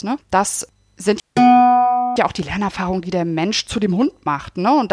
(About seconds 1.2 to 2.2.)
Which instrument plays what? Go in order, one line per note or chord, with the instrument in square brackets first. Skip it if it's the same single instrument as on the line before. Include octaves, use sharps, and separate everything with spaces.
[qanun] B3